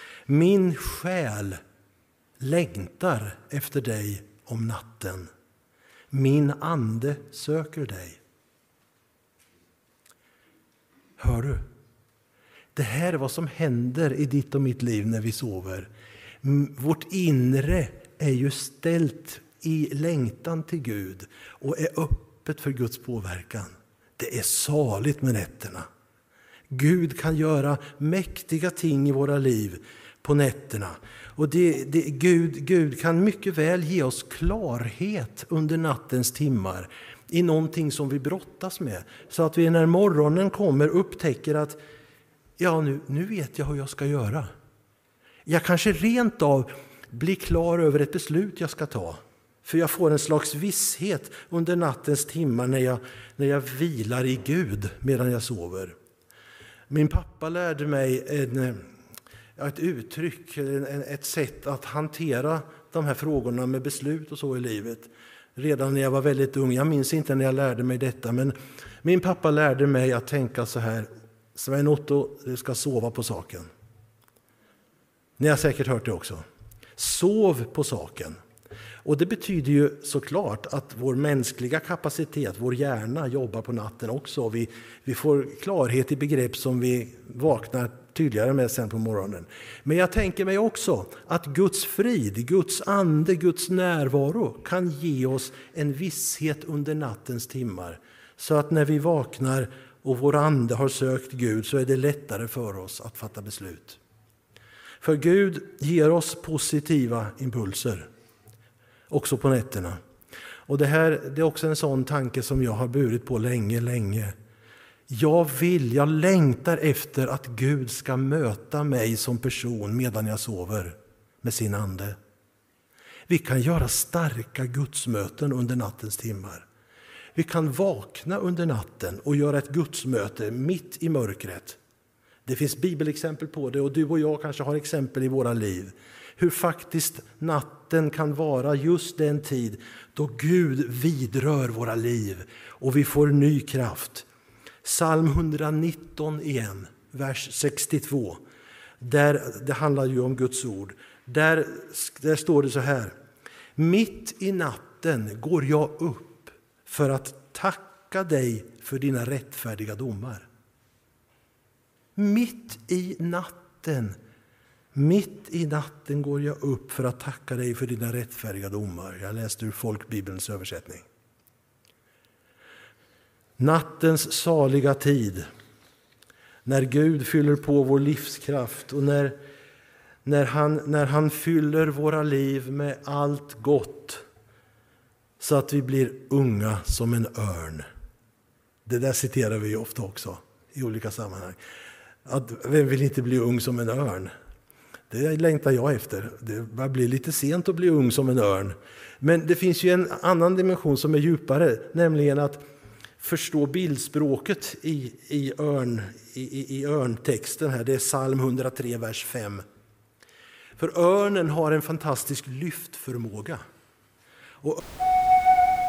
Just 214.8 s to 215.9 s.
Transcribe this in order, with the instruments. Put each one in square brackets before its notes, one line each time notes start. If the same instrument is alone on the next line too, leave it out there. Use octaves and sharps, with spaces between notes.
[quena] F#5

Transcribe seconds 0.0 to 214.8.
Min själ längtar efter dig om natten. Min ande söker dig. Hör du? Det här är vad som händer i ditt och mitt liv när vi sover. Vårt inre är ju ställt i längtan till Gud och är öppet för Guds påverkan. Det är saligt med nätterna. Gud kan göra mäktiga ting i våra liv på nätterna. Och det, det, Gud, Gud kan mycket väl ge oss klarhet under nattens timmar i någonting som vi brottas med. Så att vi när morgonen kommer upptäcker att ja, nu, nu vet jag hur jag ska göra. Jag kanske rent av blir klar över ett beslut jag ska ta. För jag får en slags visshet under nattens timmar när jag, när jag vilar i Gud medan jag sover. Min pappa lärde mig en, eh, ett uttryck, ett sätt att hantera de här frågorna med beslut och så i livet. Redan när jag var väldigt ung, jag minns inte när jag lärde mig detta, men min pappa lärde mig att tänka så här. Sven Otto, du ska sova på saken. Ni har säkert hört det också. Sov på saken. Och det betyder ju såklart att vår mänskliga kapacitet, vår hjärna, jobbar på natten också. Vi, vi får klarhet i begrepp som vi vaknar tydligare med sen på morgonen. Men jag tänker mig också att Guds frid, Guds ande, Guds närvaro kan ge oss en visshet under nattens timmar. Så att när vi vaknar och vår ande har sökt Gud så är det lättare för oss att fatta beslut. För Gud ger oss positiva impulser, också på nätterna. Och det här det är också en sån tanke som jag har burit på länge, länge. Jag vill, jag längtar efter att Gud ska möta mig som person medan jag sover med sin ande. Vi kan göra starka gudsmöten under nattens timmar. Vi kan vakna under natten och göra ett gudsmöte mitt i mörkret. Det finns bibelexempel på det och du och jag kanske har exempel i våra liv. Hur faktiskt natten kan vara just den tid då Gud vidrör våra liv och vi får ny kraft. Psalm 119 igen, vers 62. Där, det handlar ju om Guds ord. Där, där står det så här. Mitt i natten går jag upp för att tacka dig för dina rättfärdiga domar. Mitt i natten, mitt i natten går jag upp för att tacka dig för dina rättfärdiga domar. Jag läste ur folkbibelns översättning. Nattens saliga tid, när Gud fyller på vår livskraft och när, när, han, när han fyller våra liv med allt gott så att vi blir unga som en örn. Det där citerar vi ofta också i olika sammanhang. Att, vem vill inte bli ung som en örn? Det längtar jag efter. Det börjar bli lite sent att bli ung som en örn. Men det finns ju en annan dimension som är djupare, nämligen att förstå bildspråket i, i, örn, i, i örntexten här. Det är psalm 103, vers 5. För örnen har en fantastisk lyftförmåga. Och